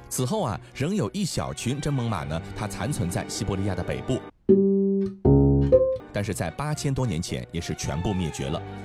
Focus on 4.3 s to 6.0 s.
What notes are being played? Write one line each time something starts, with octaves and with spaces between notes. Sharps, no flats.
G3
C#2
C5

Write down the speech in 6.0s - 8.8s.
但是在八千多年前也是全部灭绝了。